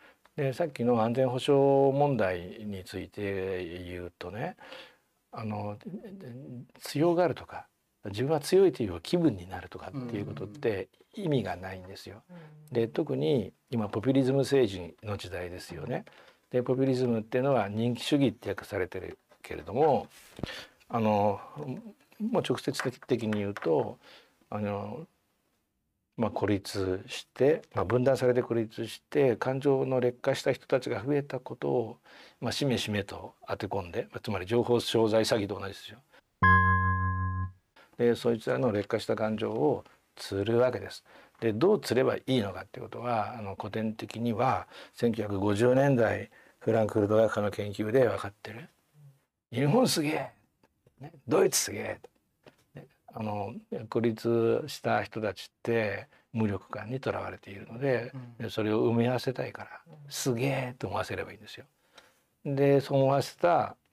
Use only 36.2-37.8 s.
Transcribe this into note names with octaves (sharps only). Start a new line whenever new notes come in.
F#2 C6 G#6